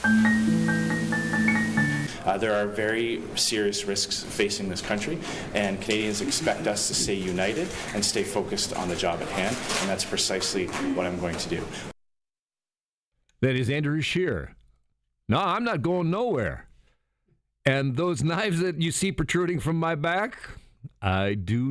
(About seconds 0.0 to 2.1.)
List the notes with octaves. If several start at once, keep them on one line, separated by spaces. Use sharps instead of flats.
A2 G6
A#6
E3
G6
A#3 A#6
A6
A2 A6
C#7
A#6
D3 A6